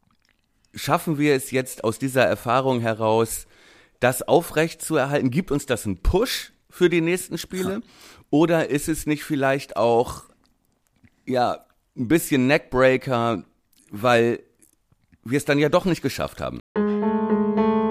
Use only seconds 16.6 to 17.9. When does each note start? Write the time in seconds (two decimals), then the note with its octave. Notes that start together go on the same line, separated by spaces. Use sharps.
16.76 G#3
17.02 A3
17.30 G#3
17.57 A3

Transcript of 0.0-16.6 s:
schaffen wir es jetzt aus dieser Erfahrung heraus, das aufrecht zu erhalten? Gibt uns das einen Push für die nächsten Spiele? Oder ist es nicht vielleicht auch, ja, ein bisschen Neckbreaker, weil wir es dann ja doch nicht geschafft haben.